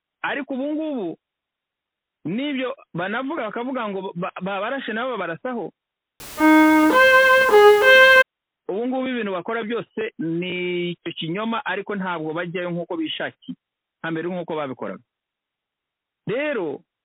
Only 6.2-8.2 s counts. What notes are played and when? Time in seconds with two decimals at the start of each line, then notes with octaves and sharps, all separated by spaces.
6.39 D#4
6.93 C5
7.52 G#4
7.85 C5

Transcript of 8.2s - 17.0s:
ubu ngubu ibintu bakora byose ni icyo kinyoma ariko ntabwo bajyayo nk'uko bishakiye. Mbere nk'uko babikoraga. Rero